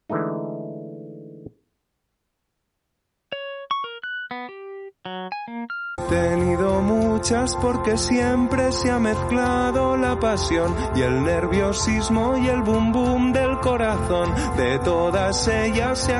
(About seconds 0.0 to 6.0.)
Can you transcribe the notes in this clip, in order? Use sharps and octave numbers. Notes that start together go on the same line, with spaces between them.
D3 E3 G#3 A3 D#4
C#5
C#6
A#4
F#6
B3
G4
F#3
G#5
A#3
F6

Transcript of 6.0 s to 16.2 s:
tenido muchas porque siempre se ha mezclado la pasión y el nerviosismo y el bum bum del corazón. De todas ellas se ha